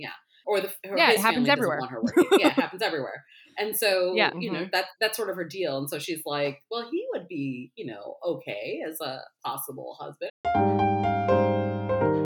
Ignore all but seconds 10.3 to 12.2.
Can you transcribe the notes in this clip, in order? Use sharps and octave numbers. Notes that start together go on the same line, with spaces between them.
F5
G#2 G3 G5
G5
F5
G#2 G3 C5
C5
D#3 G3 A#4